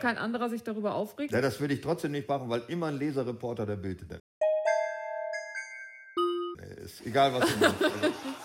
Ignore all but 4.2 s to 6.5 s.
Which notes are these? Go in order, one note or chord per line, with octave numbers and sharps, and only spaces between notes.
D#5 G#5
D#5 E5 A5 G6 G#6 C7
G#6 C7
G6 C7 C#7
F4 D#6 F#7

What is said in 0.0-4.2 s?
kein anderer sich darüber aufregt. Ja, das würde ich trotzdem nicht machen, weil immer ein Leserreporter der Bild in der